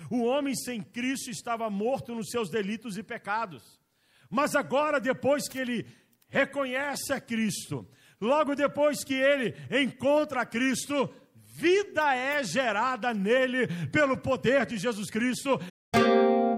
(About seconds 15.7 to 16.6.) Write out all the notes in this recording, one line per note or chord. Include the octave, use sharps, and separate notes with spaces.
A#3 C4 G4